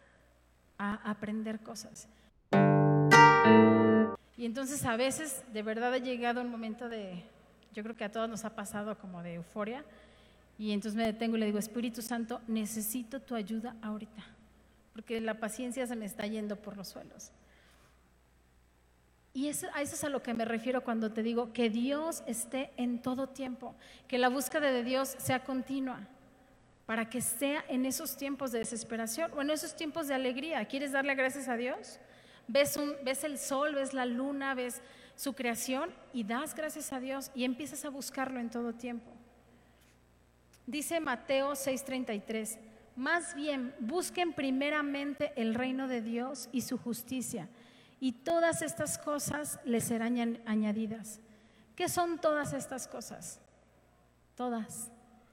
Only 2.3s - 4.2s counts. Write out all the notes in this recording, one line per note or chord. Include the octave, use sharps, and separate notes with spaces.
G2 D3
G4 A#4 A#5
A2 A3